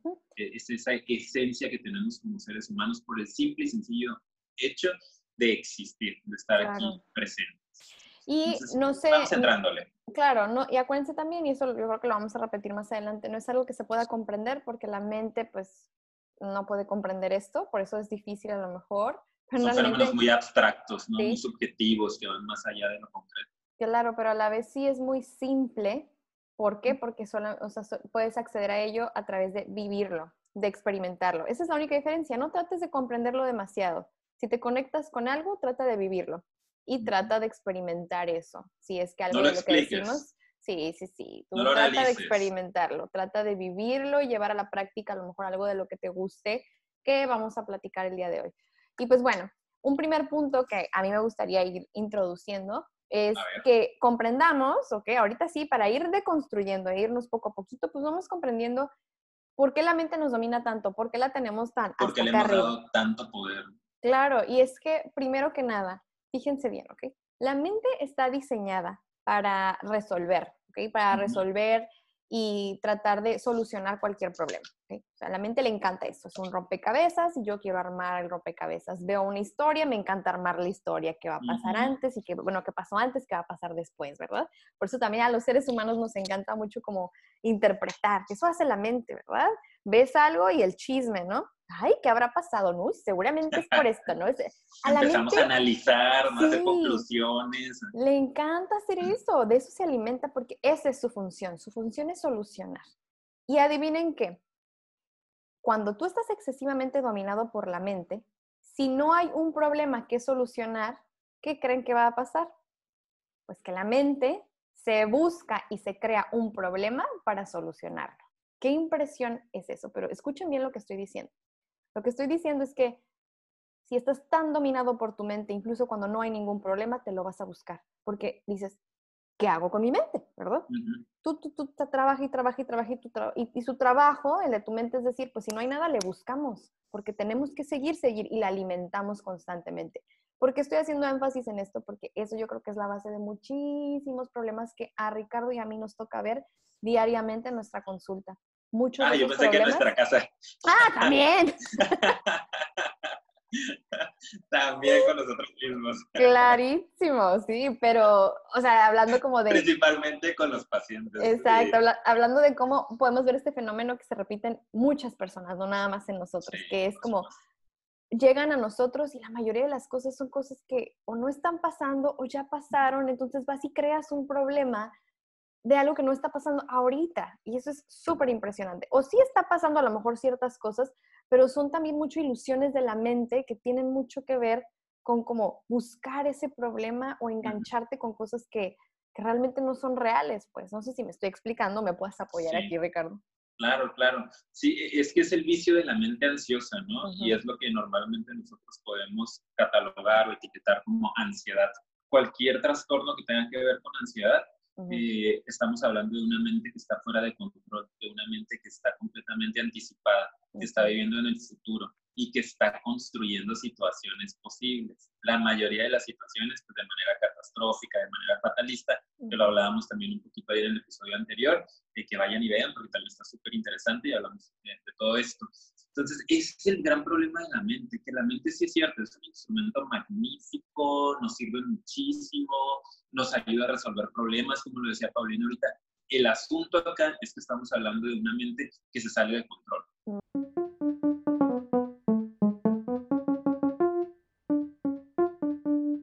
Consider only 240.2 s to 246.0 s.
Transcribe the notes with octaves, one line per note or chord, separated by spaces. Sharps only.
C#4
F4
D4
D4
D4
C#4
B3
B3
A3
G#3
A3
B3
C#4
C#4
C#4
C#4
F4
D4
C#4
F4
D4
D4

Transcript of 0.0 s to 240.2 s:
Eh, es esa esencia que tenemos como seres humanos por el simple y sencillo hecho de existir, de estar aquí presentes. Y no sé. Vamos entrándole. Claro, no, y acuérdense también, y eso yo creo que lo vamos a repetir más adelante, no es algo que se pueda comprender porque la mente, pues, no puede comprender esto, por eso es difícil a lo mejor. Son fenómenos muy abstractos, ¿no? muy subjetivos, que van más allá de lo concreto. Claro, pero a la vez sí es muy simple ¿Por qué? Porque solo, puedes acceder a ello a través de vivirlo, de experimentarlo. Esa es la única diferencia. No trates de comprenderlo demasiado. Si te conectas con algo, trata de vivirlo y trata de experimentar eso. Si es que algo de lo que decimos. Sí, sí, sí. Tú trata de experimentarlo, trata de vivirlo y llevar a la práctica a lo mejor algo de lo que te guste qué vamos a platicar el día de hoy. Y pues bueno, un primer punto que a mí me gustaría ir introduciendo es que comprendamos, ok, ahorita sí, para ir deconstruyendo e irnos poco a poquito, pues vamos comprendiendo por qué la mente nos domina tanto, por qué la tenemos tan... ¿Por qué le hemos dado tanto poder? Claro, y es que primero que nada, fíjense bien, ok, la mente está diseñada para resolver, ok, para resolver y tratar de solucionar cualquier problema. O sea, a la mente le encanta eso, es un rompecabezas y yo quiero armar el rompecabezas. Veo una historia, me encanta armar la historia, qué va a pasar antes y qué, bueno, qué pasó antes, qué va a pasar después, ¿verdad? Por eso también a los seres humanos nos encanta mucho como interpretar, que eso hace la mente, ¿verdad? Ves algo y el chisme, ¿no? Ay, ¿qué habrá pasado? No, seguramente es por esto, ¿no? a Empezamos a analizar, más de conclusiones. Le encanta hacer eso, de eso se alimenta porque esa es su función, su función es solucionar. Y adivinen qué, cuando tú estás excesivamente dominado por la mente, si no hay un problema que solucionar, ¿qué creen que va a pasar? Pues que la mente se busca y se crea un problema para solucionarlo. ¿Qué impresión es eso? Pero escuchen bien lo que estoy diciendo. Lo que estoy diciendo es que si estás tan dominado por tu mente, incluso cuando no hay ningún problema, te lo vas a buscar, porque dices, ¿qué hago con mi mente? ¿Verdad? Tú, tú, tú trabajas y trabajas y trabajas y, y, su trabajo, el de tu mente, es decir, pues si no hay nada, le buscamos, porque tenemos que seguir, seguir y la alimentamos constantemente. ¿Por qué estoy haciendo énfasis en esto? Porque eso yo creo que es la base de muchísimos problemas que a Ricardo y a mí nos toca ver diariamente en nuestra consulta muchos. Ah, yo pensé que en nuestra casa. Ah, también. también con nosotros mismos. Clarísimo, sí, pero, o sea, hablando como de... Principalmente con los pacientes. Exacto, hablando de cómo podemos ver este fenómeno que se repite en muchas personas, no nada más en nosotros, que es como llegan a nosotros y la mayoría de las cosas son cosas que o no están pasando o ya pasaron, entonces vas y creas un problema de algo que no está pasando ahorita. Y eso es súper impresionante. O sí está pasando a lo mejor ciertas cosas, pero son también mucho ilusiones de la mente que tienen mucho que ver con como buscar ese problema o engancharte con cosas que, realmente no son reales. Pues no sé si me estoy explicando, me puedes apoyar aquí, Ricardo. Claro, claro. Sí, e, es que es el vicio de la mente ansiosa, ¿no? Y es lo que normalmente nosotros podemos catalogar o etiquetar como ansiedad. Cualquier trastorno que tenga que ver con ansiedad eh, estamos hablando de una mente que está fuera de control, de una mente que está completamente anticipada, que está viviendo en el futuro y que está construyendo situaciones posibles. La mayoría de las situaciones, pues de manera catastrófica, de manera fatalista, que lo hablábamos también un poquito ahí en el episodio anterior, de que vayan y vean, porque también está súper interesante y hablamos de, todo esto. Entonces, ese es el gran problema de la mente, que la mente sí es cierto, es un instrumento magnífico, nos sirve muchísimo, nos ayuda a resolver problemas, como lo decía Paulina ahorita. El asunto acá es que estamos hablando de una mente que se sale de control,